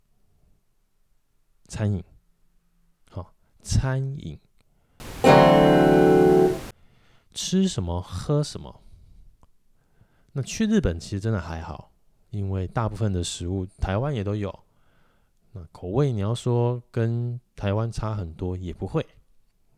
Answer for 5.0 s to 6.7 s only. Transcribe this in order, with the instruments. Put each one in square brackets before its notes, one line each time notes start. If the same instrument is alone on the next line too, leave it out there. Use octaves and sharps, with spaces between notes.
[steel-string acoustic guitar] D3 E3 F#3 A3 C4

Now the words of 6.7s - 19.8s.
吃什么喝什么。那去日本其实真的还好，因为大部分的食物台湾也都有。那口味你要说跟台湾差很多也不会，